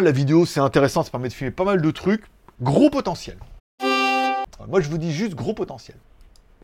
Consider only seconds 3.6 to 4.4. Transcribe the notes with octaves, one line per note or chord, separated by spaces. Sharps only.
C4 G4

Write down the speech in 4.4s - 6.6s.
Moi, je vous dis juste gros potentiel.